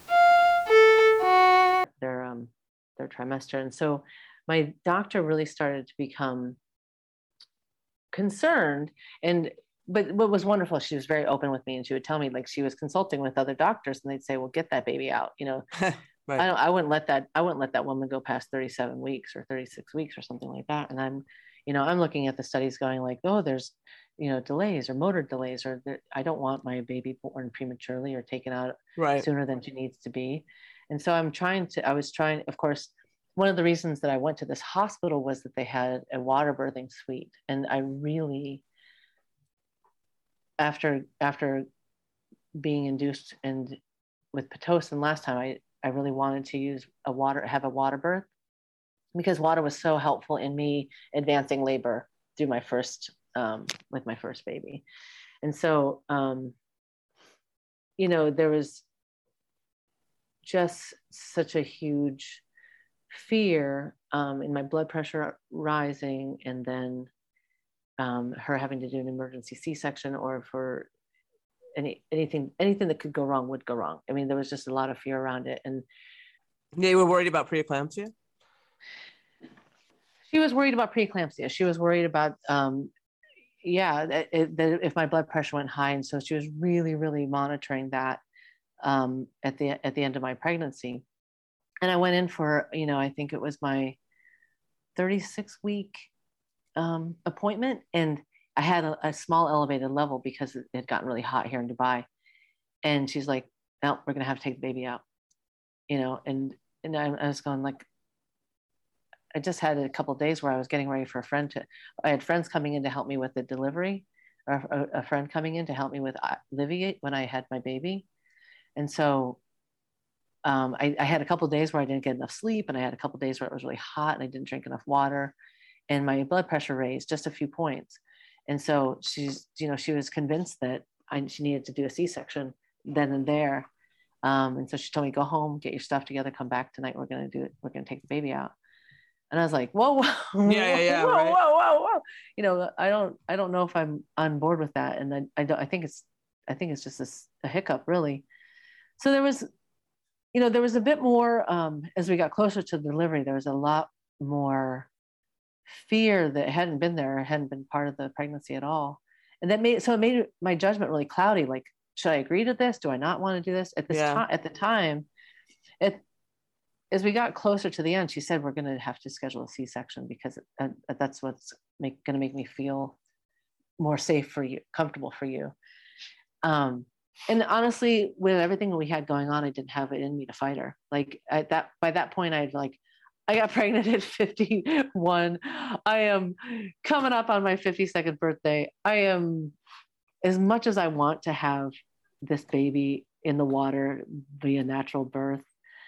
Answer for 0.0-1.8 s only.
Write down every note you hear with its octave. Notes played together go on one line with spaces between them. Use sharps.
F5
A4
F#4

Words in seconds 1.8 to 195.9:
their um, their trimester. And so my doctor really started to become concerned and but what was wonderful she was very open with me and she would tell me like she was consulting with other doctors and they'd say well get that baby out you know right. I, I wouldn't let that i wouldn't let that woman go past 37 weeks or 36 weeks or something like that and i'm you know i'm looking at the studies going like oh there's you know delays or motor delays or i don't want my baby born prematurely or taken out right. sooner than she needs to be and so i'm trying to i was trying of course one of the reasons that i went to this hospital was that they had a water birthing suite and i really after after being induced and with pitocin last time i i really wanted to use a water have a water birth because water was so helpful in me advancing labor through my first um, with my first baby. And so, um, you know, there was just such a huge fear um, in my blood pressure rising, and then um, her having to do an emergency C-section, or for any anything anything that could go wrong would go wrong. I mean, there was just a lot of fear around it, and they were worried about preeclampsia. She was worried about preeclampsia. She was worried about um, yeah, that, that if my blood pressure went high, and so she was really, really monitoring that um, at the at the end of my pregnancy. And I went in for, you know, I think it was my 36 week um, appointment, and I had a, a, small elevated level because it had gotten really hot here in Dubai. And she's like, "No, we're gonna have to take the baby out," you know. And and I, I was going like, I just had a couple days where I was getting ready for a friend to. I had friends coming in to help me with the delivery, or a, a friend coming in to help me with uh, Livy when I had my baby, and so um, I, I, had a couple days where I didn't get enough sleep, and I had a couple days where it was really hot and I didn't drink enough water, and my blood pressure raised just a few points. And so she's, you know, she was convinced that I, she needed to do a C-section then and there. Um, and so she told me, "Go home, get your stuff together, come back tonight. We're going to do it. We're going to take the baby out." And I was like, whoa, whoa, yeah, yeah, yeah, whoa, right. whoa, whoa, whoa. You know, I don't, I don't know if I'm on board with that. And I, I don't, I think it's, I think it's just a, a hiccup really. so there was, you know, there was a bit more um, as we got closer to delivery. There was a lot more fear that hadn't been there, hadn't been part of the pregnancy at all, and that made so it made my judgment really cloudy. Like, should I agree to this? Do I not want to do this at this Yeah. time? At the time, it as we got closer to the end, she said we're going to have to schedule a C-section because uh, that's what's going to make me feel more safe for you, comfortable for you. Um, and honestly, with everything we had going on, I didn't have it in me to fight her. Like at that by that point, I'd like I got pregnant at 51. I am coming up on my 52nd birthday. I am as much as I want to have this baby in the water via natural birth.